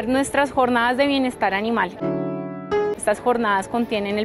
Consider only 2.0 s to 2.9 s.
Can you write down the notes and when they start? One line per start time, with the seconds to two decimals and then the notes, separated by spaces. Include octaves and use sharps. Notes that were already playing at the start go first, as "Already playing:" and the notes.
Already playing: D3 F#3 C#4 E4 F#4
2.71 G#4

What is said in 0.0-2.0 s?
nuestras jornadas de bienestar animal.